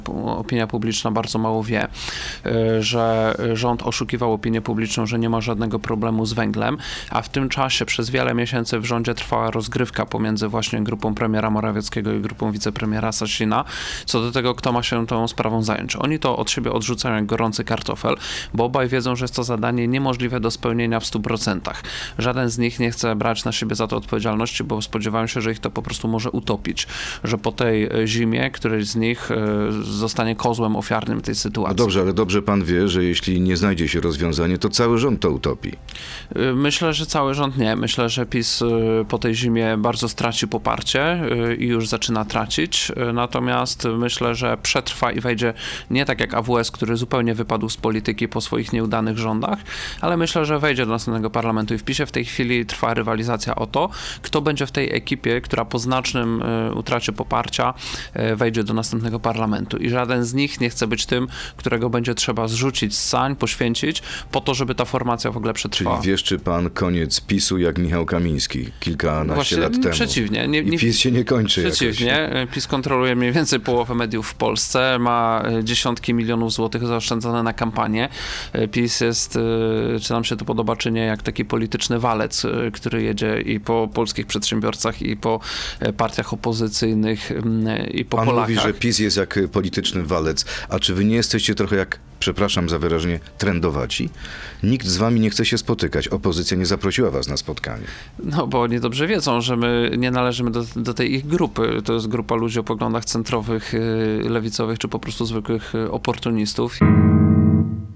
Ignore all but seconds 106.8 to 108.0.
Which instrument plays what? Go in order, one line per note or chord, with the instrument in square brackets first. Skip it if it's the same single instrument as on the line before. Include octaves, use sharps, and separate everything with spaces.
[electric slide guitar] F#2 A2 C3 D#3 G#3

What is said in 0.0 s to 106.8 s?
opinia publiczna bardzo mało wie, e, że rząd oszukiwał opinię publiczną, że nie ma żadnego problemu z węglem, a w tym czasie przez wiele miesięcy w rządzie trwała rozgrywka pomiędzy właśnie grupą premiera Morawieckiego i grupą wicepremiera Sasina, co do tego, kto ma się tą sprawą zająć. Oni to od siebie odrzucają jak gorący kartofel, bo obaj wiedzą, że jest to zadanie niemożliwe do spełnienia w 100%. Żaden z nich nie chce brać na siebie za to odpowiedzialności, bo spodziewają się, że ich to po prostu może utopić, że po tej e, zimie któryś z nich e, zostanie kozłem ofiarnym tej sytuacji. No dobrze, ale dobrze pan wie, że jeśli nie znajdzie się rozwiązanie, to cały rząd to utopi. E, myślę, że cały rząd nie. Myślę, że PiS po tej zimie bardzo straci poparcie y, i już zaczyna tracić. Y, natomiast myślę, że przetrwa i wejdzie nie tak jak AWS, który zupełnie wypadł z polityki po swoich nieudanych rządach, ale myślę, że wejdzie do następnego parlamentu i w PiSie w tej chwili trwa rywalizacja o to, kto będzie w tej ekipie, która po znacznym y, utracie poparcia wejdzie do następnego parlamentu. I żaden z nich nie chce być tym, którego będzie trzeba zrzucić z sań, poświęcić po to, żeby ta formacja w ogóle przetrwała. Czyli wieszczy pan koniec PiSu, jak Michał Kamiński Korwiński kilkanaście Właśnie lat temu. przeciwnie. Nie, I PiS się nie kończy Przeciwnie. jakoś. PiS kontroluje mniej więcej połowę mediów w Polsce, ma e, dziesiątki milionów złotych zaoszczędzone na kampanię. E, PiS jest, e, czy nam się to podoba, czy nie, jak taki polityczny walec, który jedzie i po polskich przedsiębiorcach, i po partiach opozycyjnych, m, i po Pan Polakach. mówi, że PiS jest jak polityczny walec, a czy wy nie jesteście trochę jak, przepraszam za wyrażenie, trendowaci? Nikt z wami nie chce się spotykać. Opozycja nie zaprosiła was na spotkanie. No, bo oni dobrze wiedzą, że my nie należymy do, do tej ich grupy. To jest grupa ludzi o poglądach centrowych, y, lewicowych, czy po prostu zwykłych y, oportunistów